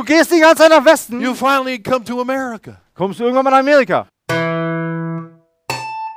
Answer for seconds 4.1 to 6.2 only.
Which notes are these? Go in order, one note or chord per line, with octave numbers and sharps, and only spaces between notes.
E3
A5